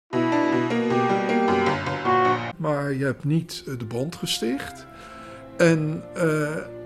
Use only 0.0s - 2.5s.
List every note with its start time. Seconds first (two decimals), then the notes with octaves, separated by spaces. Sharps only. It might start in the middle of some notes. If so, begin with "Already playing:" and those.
0.13 B2 E4
0.32 D4
0.52 B2
0.70 A#3
0.90 B2 G4
1.09 G3
1.29 A#3
1.48 F#2
1.66 G1
1.86 G1
2.05 A#2 F#4
2.25 A#1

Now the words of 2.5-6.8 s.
Maar je hebt niet de brand gesticht. En uh,